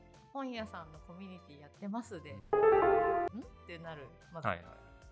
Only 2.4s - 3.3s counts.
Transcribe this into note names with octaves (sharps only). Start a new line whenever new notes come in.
G#4
A4
G4
F4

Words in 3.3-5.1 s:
ってなるまず、はいは